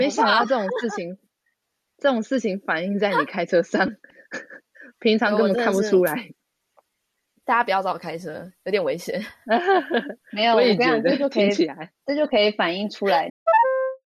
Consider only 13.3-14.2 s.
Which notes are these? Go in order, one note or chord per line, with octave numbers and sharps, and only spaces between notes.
E5
A5
A#5
C5